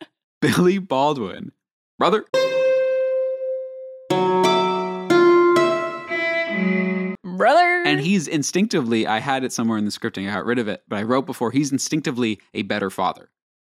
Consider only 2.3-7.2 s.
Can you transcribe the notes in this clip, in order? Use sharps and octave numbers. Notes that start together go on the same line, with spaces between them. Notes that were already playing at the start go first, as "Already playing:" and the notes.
C5
F#3
E5 D6
F4
E5
E4
F#3 G#3